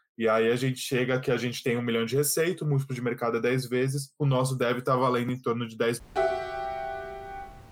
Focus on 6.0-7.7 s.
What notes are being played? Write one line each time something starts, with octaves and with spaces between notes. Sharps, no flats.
F#4 G4 E5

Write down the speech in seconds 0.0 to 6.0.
E aí a gente chega que a gente tem um milhão de receita, o múltiplo de mercado é 10 vezes, o nosso deve estar tá valendo em torno de 10